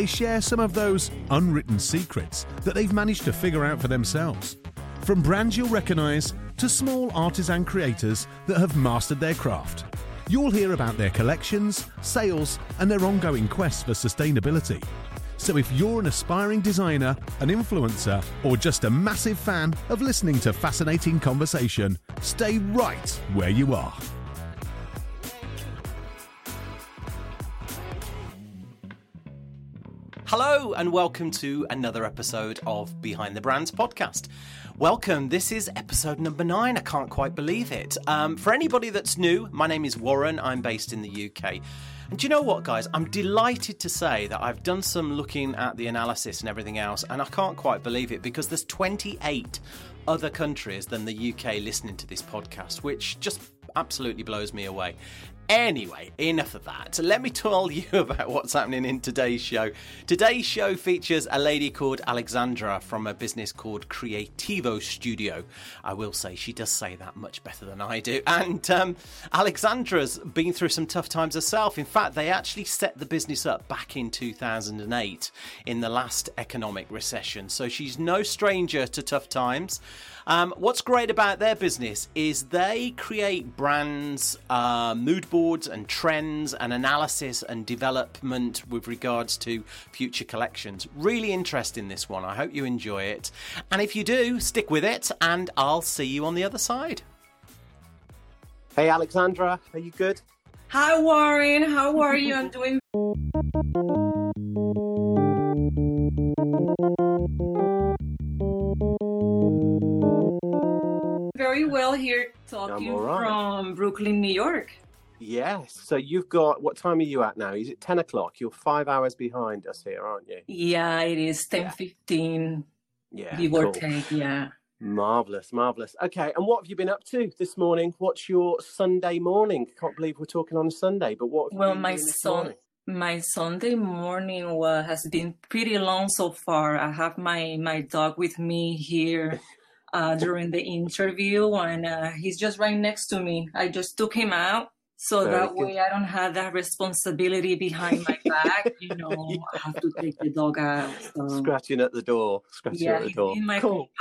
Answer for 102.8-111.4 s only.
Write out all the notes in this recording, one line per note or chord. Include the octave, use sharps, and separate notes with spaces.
G#3
D2
D2 D#4
D2 D#4
F3 F4
D4
G#2 D#4
G#2
G#2
G#3
G#3
G#2
D3 G4
D3
D2
D3
D2
D3
D3 D#4
D#4
F3
D#4
F3 F4
F3 F4
D2
F3
G#4
G3 G4
D2
D2
D2
G3
D2
G#3
G#3
G#2
D#3
G#2
D#3
G#3 D4
F3
F3
D4
F3 D#4
F3
F3